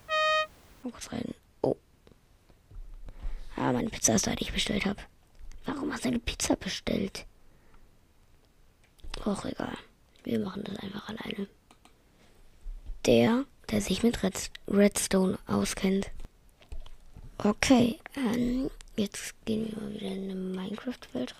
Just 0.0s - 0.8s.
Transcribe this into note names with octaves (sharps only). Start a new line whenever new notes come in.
D#5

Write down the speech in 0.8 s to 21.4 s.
mal kurz rein. Oh. Ah, meine Pizza ist da, die ich bestellt habe. Warum hast du eine Pizza bestellt? Och, egal. Wir machen das einfach alleine. Der, der sich mit Redstone auskennt. Okay, ähm, jetzt gehen wir mal wieder in eine Minecraft-Welt